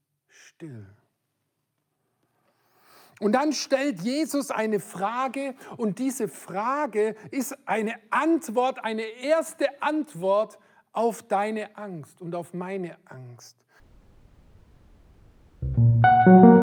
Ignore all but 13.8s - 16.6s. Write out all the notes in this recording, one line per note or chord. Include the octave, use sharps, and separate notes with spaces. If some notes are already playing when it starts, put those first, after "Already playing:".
C2
A#2
F#5
F#3
A#3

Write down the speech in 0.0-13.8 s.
still. Und dann stellt Jesus eine Frage und diese Frage ist eine Antwort, eine erste Antwort auf deine Angst und auf meine Angst.